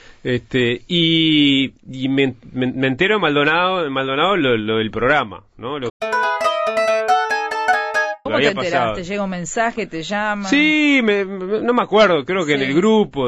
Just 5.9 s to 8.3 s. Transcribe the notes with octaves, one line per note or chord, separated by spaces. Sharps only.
A3
B4
G#4
E5
E4 D#5
A3
E5
A3
A4 F#5
D#4 G#5
A4 A5
F#5
D#4 G#5
D#4 G#5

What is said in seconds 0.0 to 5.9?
este y, y me, me, entero en Maldonado en Maldonado lo, del programa no lo